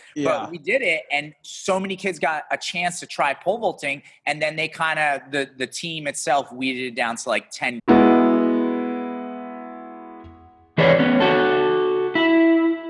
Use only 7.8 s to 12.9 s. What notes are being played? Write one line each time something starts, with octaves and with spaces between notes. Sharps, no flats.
G#3 B3 E4 F#4
E3 G#4 B4 C#5 D5
B3 C#4
F#4 A4
E4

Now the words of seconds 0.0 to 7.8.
Yeah. But we did it, and so many kids got a chance to try pole vaulting. And then they kind of, the, the team itself weeded it down to like 10